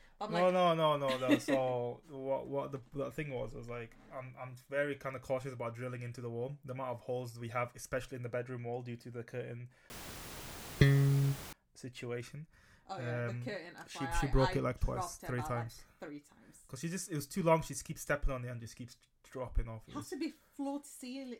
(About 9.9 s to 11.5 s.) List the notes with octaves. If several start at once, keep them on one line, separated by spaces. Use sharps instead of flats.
C#3